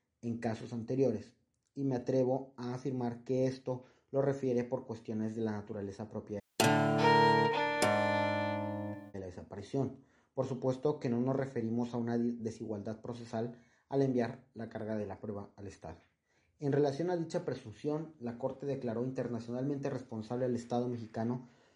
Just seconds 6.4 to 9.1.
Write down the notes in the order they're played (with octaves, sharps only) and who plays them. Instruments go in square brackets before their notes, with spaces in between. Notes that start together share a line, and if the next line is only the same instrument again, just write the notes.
[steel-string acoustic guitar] A2 D3
[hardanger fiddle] A#4
D4
[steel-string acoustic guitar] G#2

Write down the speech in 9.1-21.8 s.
de la desaparición. Por supuesto que no nos referimos a una desigualdad procesal al enviar la carga de la prueba al Estado. En relación a dicha presunción, la Corte declaró internacionalmente responsable al Estado mexicano